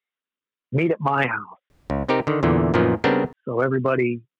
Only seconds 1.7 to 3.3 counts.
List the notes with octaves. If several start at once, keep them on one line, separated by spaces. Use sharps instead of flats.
C#2
C3 C4 D#4 G4 A#4
D3 D#3
E2 A#2 D3 E3
F#2 A#2 D#3 F3 B3
C#3 G3 B3 C4 D4 A#4